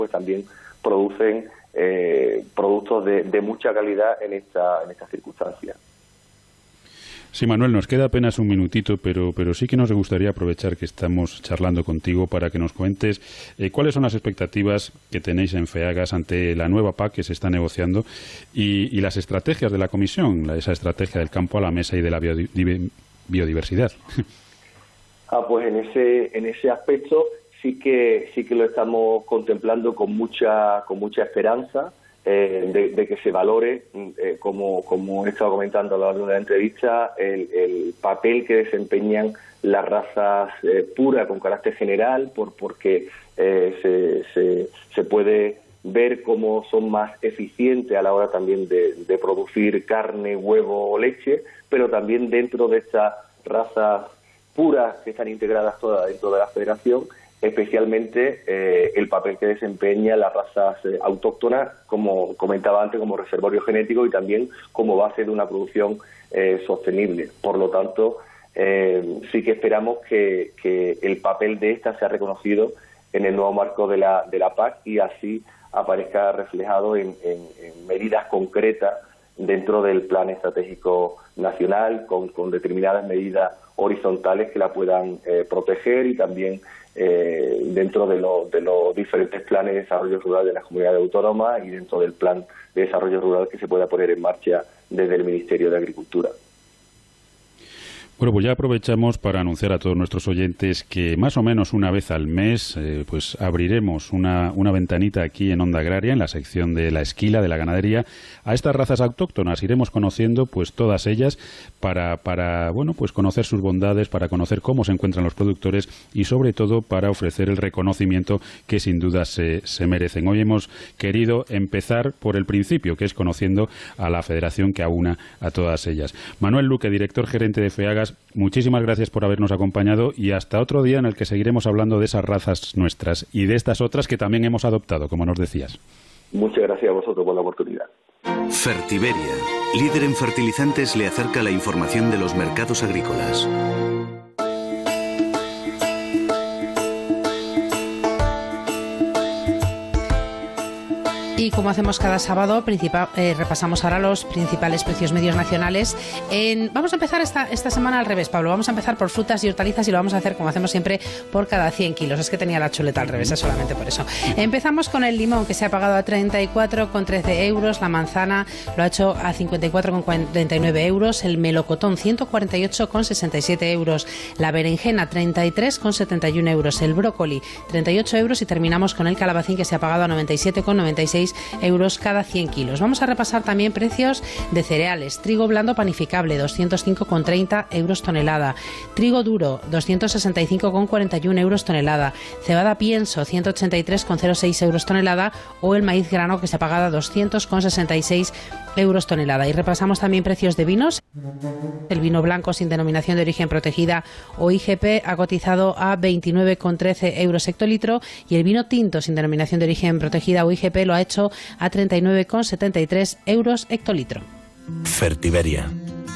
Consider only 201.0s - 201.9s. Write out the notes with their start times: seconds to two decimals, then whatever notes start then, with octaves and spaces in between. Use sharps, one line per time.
201.13 D3
201.22 C#3
201.41 D3
201.60 D#3